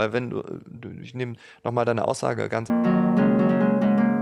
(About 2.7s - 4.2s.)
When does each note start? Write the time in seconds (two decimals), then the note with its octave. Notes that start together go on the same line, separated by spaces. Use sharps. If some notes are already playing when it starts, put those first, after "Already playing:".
Already playing: F2 A#3
2.84 D#3 F#3
3.17 C#3 G#3
3.39 F#3
3.49 C#3
3.60 G#3
3.81 G#2 G#3
3.98 A#3